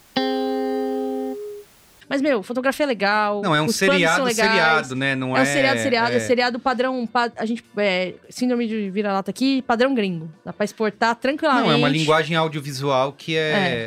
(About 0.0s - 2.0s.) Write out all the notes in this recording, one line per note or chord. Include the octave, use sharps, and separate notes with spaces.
C4 G#4